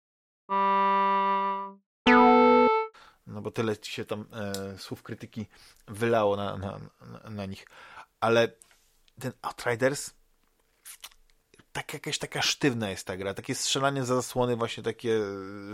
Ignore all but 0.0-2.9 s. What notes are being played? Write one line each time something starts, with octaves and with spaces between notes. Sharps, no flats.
G3
B3 A4